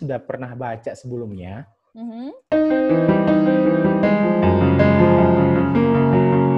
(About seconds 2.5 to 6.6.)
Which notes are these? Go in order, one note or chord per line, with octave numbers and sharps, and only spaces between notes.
D#4
C4
E3
G3
D#4
C4
E3
G3
G#3
F3
F#2
C#3
G#3
F3
F#2
C#3
C#3
A#3
C#3
F#3
C#3